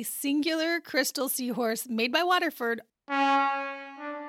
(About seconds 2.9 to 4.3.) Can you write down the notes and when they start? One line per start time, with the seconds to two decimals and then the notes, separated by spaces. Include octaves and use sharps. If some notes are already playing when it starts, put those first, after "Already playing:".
3.10 C#4
3.98 D4